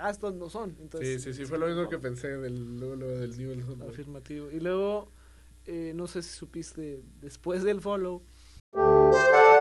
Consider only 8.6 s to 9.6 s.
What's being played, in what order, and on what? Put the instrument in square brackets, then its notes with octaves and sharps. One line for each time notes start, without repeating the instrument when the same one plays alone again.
[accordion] D2 A3 G4
[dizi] C5
[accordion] A4 D5 A5 [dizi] F#5